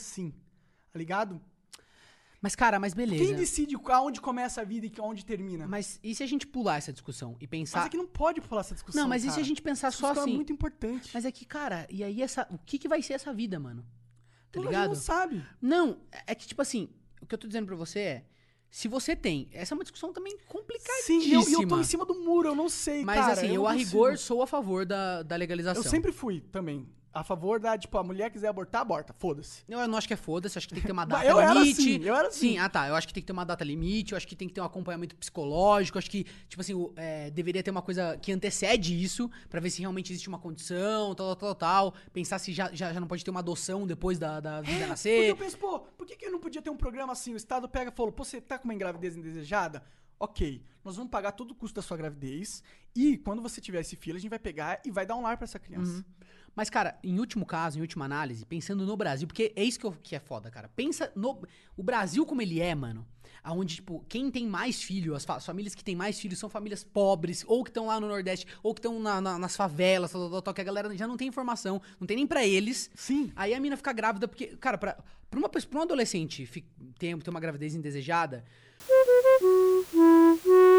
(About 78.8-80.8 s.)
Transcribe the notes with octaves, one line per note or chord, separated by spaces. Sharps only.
C5
B4
C5
F#4
E4
F#4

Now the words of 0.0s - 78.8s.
sim. Tá ligado? Mas, cara, mas beleza. Quem decide aonde começa a vida e aonde termina? Mas e se a gente pular essa discussão e pensar. Mas é que não pode falar essa discussão. Não, mas e se cara? a gente pensar Essa só discussão assim? É muito importante. Mas é que, cara, e aí essa. O que, que vai ser essa vida, mano? Tá gente ligado? não sabe. Não, é que, tipo assim, o que eu tô dizendo pra você é. Se você tem. Essa é uma discussão também complicadíssima. Sim, e eu, eu tô em cima do muro, eu não sei, Mas cara. assim, eu, não a rigor sou a favor da, da legalização. Eu sempre fui também. A favor da, tipo, a mulher quiser abortar, aborta. Foda-se. Eu não acho que é foda-se, acho que tem que ter uma data eu era limite. assim, eu era assim. Sim, ah tá. Eu acho que tem que ter uma data limite, eu acho que tem que ter um acompanhamento psicológico, acho que, tipo assim, o- é, deveria ter uma coisa que antecede isso, pra ver se realmente existe uma condição, tal, tal, tal, tal. Pensar se já, já, já não pode ter uma adoção depois da, da vida Porque nascer. eu penso, pô, por que, que não podia ter um programa assim? O Estado pega e falou, pô, você tá com uma gravidez indesejada? Ok, nós vamos pagar todo o custo da sua gravidez e quando você tiver esse filho, a gente vai pegar e vai dar um lar pra essa criança. Uhum. Mas, cara, em último caso, em última análise, pensando no Brasil, porque é isso que, eu- que é foda, cara. Pensa no. O Brasil como ele é, mano. Aonde, tipo, quem tem mais filho, as, fa- as famílias que têm mais filhos são famílias pobres, ou que estão lá no Nordeste, ou que estão na- na- nas favelas, tal, tal, que a galera já não tem informação, não tem nem pra eles. Sim. Aí a mina fica grávida, porque, cara, pra, pra, uma, pra um adolescente ter, ter uma gravidez indesejada,